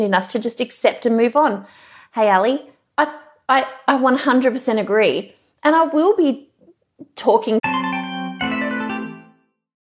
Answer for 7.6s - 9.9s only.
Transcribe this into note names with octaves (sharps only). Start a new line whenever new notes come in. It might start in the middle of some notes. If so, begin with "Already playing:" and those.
F#3 C4 A5
C6
A5
G5
G5
E3 A3 C4 F#5
E5
D5
B4
A4
G4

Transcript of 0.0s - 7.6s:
in us to just accept and move on. Hey, Ali, I, I, I 100% agree. And I will be talking